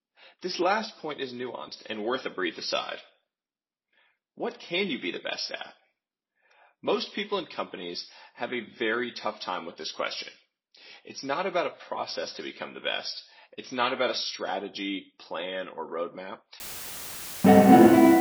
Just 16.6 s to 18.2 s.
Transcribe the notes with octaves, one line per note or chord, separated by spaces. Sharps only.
G3 C4 A4 D#5 F#5
A3 B3 C4 E4 F4 F#5
E4